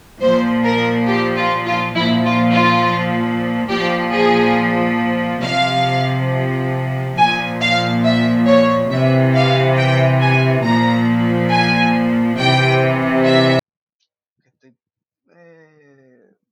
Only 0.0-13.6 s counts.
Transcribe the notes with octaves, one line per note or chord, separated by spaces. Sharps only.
A#2 F3 C5
A#4
G4
F4
F4
A#2 F3 E4
F4
F4
A#2 F3 G4
G#4
C3 F3 F5
A#2 F3 G#5
F5
E5
C#5
C3 E3 E5
F5
G5
G#5
A#2 F3 A#5
G#5
C3 E3 G5
E5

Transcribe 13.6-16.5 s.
que estoy eh,